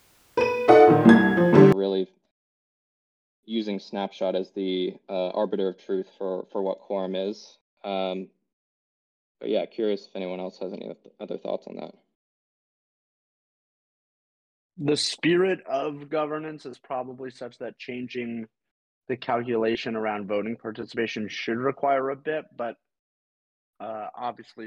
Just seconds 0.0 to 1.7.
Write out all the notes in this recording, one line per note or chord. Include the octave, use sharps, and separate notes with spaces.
B4 D#7
D#4 F4 A4 D#5 F#5
A#2 D#3
C2 G2 G#6
F3
A1 D3 G3 A3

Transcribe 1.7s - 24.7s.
really using snapshot as the uh, arbiter of truth for, for what quorum is. Um, but yeah, curious if anyone else has any other thoughts on that. The spirit of governance is probably such that changing the calculation around voting participation should require a bit, but uh, obviously,